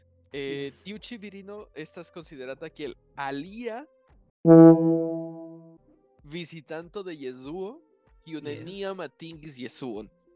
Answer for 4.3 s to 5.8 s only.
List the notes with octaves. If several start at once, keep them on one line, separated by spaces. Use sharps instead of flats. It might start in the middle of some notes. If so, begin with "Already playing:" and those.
E3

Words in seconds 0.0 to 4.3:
Eh, Yes. Tiu ĉi virino estas konsiderata kiel alia